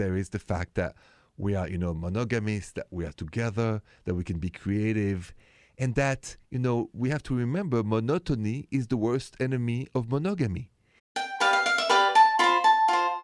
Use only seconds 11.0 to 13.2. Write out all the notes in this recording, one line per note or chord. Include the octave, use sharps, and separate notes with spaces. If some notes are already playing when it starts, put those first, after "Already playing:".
G5
G4 B4 D5 F5
F5
F5
E5
G4 B4 D5 F5
A5
F4 C5 B5
A5
F4 C5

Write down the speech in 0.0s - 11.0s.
There is the fact that we are, you know, monogamous, that we are together, that we can be creative, and that, you know, we have to remember monotony is the worst enemy of monogamy.